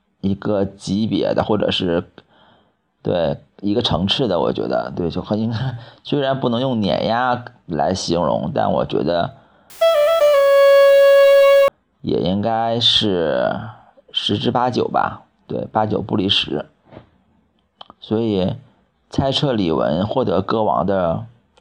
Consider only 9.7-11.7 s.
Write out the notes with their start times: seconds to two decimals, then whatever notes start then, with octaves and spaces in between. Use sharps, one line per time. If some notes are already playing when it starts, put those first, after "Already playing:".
9.82 E5
9.95 D5
10.08 E5
10.21 D5
10.34 C#5